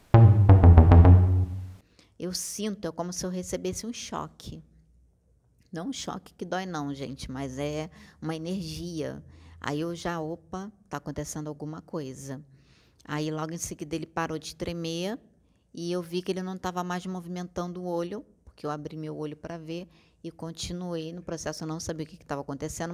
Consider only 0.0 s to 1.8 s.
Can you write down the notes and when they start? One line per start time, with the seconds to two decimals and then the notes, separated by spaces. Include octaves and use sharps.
0.14 A#2
0.25 G2
0.35 G#2
0.49 G2
0.63 F2
0.77 E2
0.91 F2
1.05 F#2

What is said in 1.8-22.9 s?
Eu sinto, é como se eu recebesse um choque. Não um choque que dói, não, gente, mas é uma energia. Aí eu já, opa, está acontecendo alguma coisa. Aí logo em seguida ele parou de tremer e eu vi que ele não estava mais movimentando o olho, porque eu abri meu olho para ver e continuei no processo. Eu não sabia o que estava acontecendo,